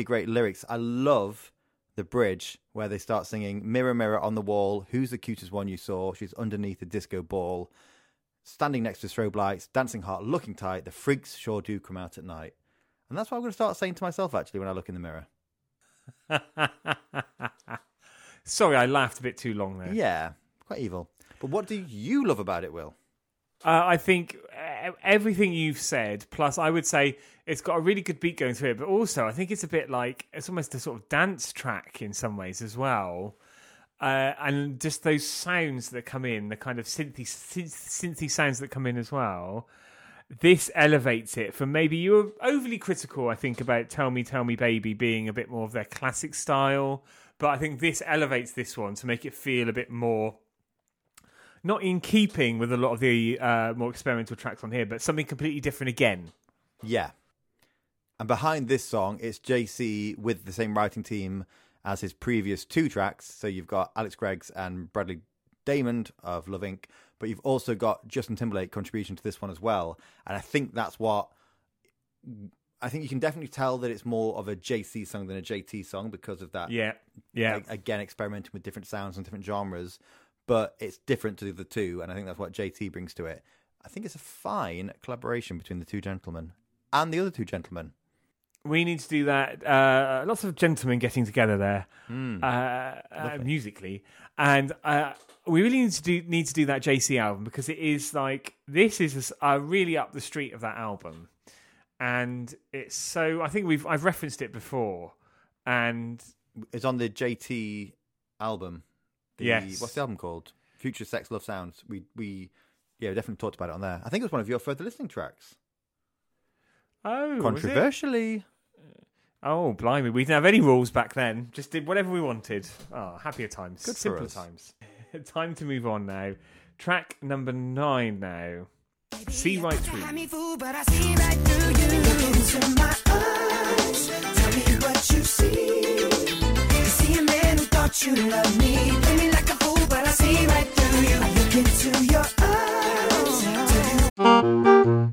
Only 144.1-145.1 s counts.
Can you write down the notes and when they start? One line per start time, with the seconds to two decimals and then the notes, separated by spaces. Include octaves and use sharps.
144.19 G3 A#3
144.41 A#2
144.62 A#3 G4
144.83 A#2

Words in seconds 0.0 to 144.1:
great lyrics. I love the bridge where they start singing Mirror, mirror on the wall, who's the cutest one you saw? She's underneath a disco ball, standing next to strobe lights, dancing hot, looking tight. The freaks sure do come out at night. And that's what I'm going to start saying to myself actually when I look in the mirror. Sorry, I laughed a bit too long there. Yeah, quite evil. But what do you love about it, Will? Uh, I think uh, everything you've said, plus I would say it's got a really good beat going through it, but also I think it's a bit like it's almost a sort of dance track in some ways as well. Uh, and just those sounds that come in, the kind of synthy, synth, synthy sounds that come in as well. This elevates it from maybe you were overly critical, I think, about Tell Me, Tell Me Baby being a bit more of their classic style. But I think this elevates this one to make it feel a bit more not in keeping with a lot of the uh, more experimental tracks on here, but something completely different again. Yeah. And behind this song, it's JC with the same writing team as his previous two tracks. So you've got Alex Greggs and Bradley Daymond of Love Inc., but you've also got Justin Timberlake contribution to this one as well. And I think that's what I think you can definitely tell that it's more of a JC song than a JT song because of that. Yeah, yeah. like, again experimenting with different sounds and different genres, but it's different to the two, and I think that's what JT brings to it. I think it's a fine collaboration between the two gentlemen and the other two gentlemen. we need to do that. Uh, lots of gentlemen getting together there, uh, uh, musically, and uh, we really need to do need to do that JC album because it is like this is uh, really up the street of that album, and it's so. I think we've I've referenced it before, and It's on the JT album. The, Yes. What's the album called? Future Sex Love Sounds. We we yeah definitely talked about it on there. I think it was one of your further listening tracks. oh, was it? Controversially, uh, Oh, blimey! We didn't have any rules back then. Just did whatever we wanted. Oh, happier times. Good for Simpler us. times. Time to move on now. Track number nine now. See right through. Me fooled, but I see right through you. Look into my eyes. Tell me what you see. You see a man who thought you loved me. Play me like a fool, but I see right through you. I look into your eyes. Tell you